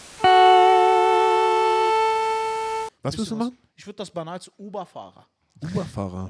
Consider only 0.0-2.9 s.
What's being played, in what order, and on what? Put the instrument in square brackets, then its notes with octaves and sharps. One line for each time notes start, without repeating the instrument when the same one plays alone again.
[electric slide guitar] F#4 [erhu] A4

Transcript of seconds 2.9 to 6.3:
Was würdest du machen? Ich würde das Banalste Uber-Fahrer. Uberfahrer.